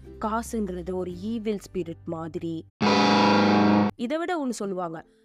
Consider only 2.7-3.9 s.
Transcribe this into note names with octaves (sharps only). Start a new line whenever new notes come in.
G#2 B4